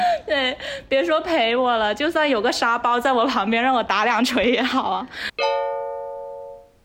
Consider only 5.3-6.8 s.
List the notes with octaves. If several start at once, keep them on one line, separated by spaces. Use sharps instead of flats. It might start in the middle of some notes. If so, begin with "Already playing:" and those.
A#4 C#5 F5 A5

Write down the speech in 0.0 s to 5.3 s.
对，别说陪我了，就算有个沙包在我旁边让我打两锤也好啊。